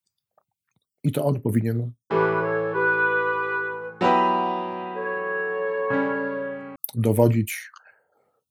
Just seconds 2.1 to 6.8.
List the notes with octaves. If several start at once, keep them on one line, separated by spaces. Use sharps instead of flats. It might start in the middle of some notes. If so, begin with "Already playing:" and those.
A2 E3 A3 G4 B4
A4 C#5
G4 B4
F#3 B3 E4 G4 B4
A4 C#5
C#3 G3 C#4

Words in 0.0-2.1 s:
i to on powinien